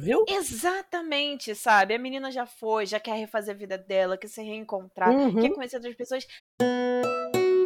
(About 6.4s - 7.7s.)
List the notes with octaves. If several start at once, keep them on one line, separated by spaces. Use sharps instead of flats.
B3
E5
F#4